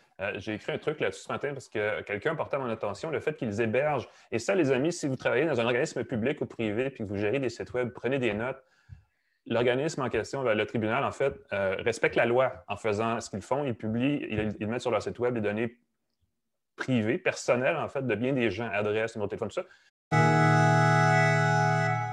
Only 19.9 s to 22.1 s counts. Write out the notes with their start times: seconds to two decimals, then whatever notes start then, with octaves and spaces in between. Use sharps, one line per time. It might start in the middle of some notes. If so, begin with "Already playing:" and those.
20.12 A#2 D#3 G#4 E5 F#5